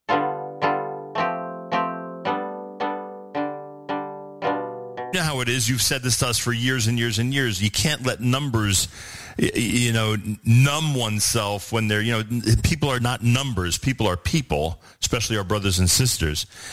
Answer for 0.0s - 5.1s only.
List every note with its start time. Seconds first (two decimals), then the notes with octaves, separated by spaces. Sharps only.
0.09 D3 G3 B3 F4 A4
0.62 D3 G3 B3 F4 A4
1.15 F3 A3 C4 G4
1.72 F3 A3 C4 G4
2.25 G3 B3 D4 A4
2.80 G3 B3 D4 A4
3.35 D3 G3 D4
3.89 D3 G3 D4
4.42 B2 G3 B3 D4 F4
4.97 B2